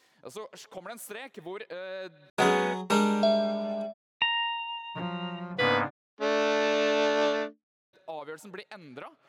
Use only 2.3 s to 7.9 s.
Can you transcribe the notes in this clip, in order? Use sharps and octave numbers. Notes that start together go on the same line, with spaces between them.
F#3 G#3 B3 C#4 G#4
G3 G#3 D4 A#4
E5
A#5
F3 F#3
G#2 C#3 A#3 B3 D4 B4
A3 D4